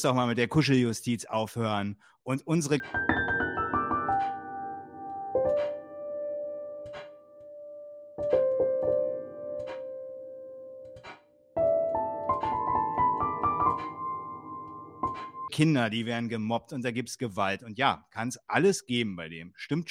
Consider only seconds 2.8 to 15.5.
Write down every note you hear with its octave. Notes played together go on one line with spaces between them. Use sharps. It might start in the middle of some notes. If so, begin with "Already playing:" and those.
Already playing: G6
G6
A6
G6
G6
F#6
E6
D6
D6
G5
C5
D5
D5
C5
C5
D5
C5
E5
D5
A5
C6
A5
B5
B5
A5
B5
D6
D6
D6
C6
C6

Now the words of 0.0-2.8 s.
doch mal mit der Kuscheljustiz aufhören und unsere